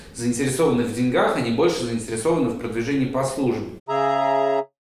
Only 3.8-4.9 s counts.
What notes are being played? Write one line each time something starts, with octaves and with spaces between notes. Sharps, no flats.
C#3 G#4 E5 A#5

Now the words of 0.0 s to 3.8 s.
заинтересованы в деньгах, они больше заинтересованы в продвижении по службе.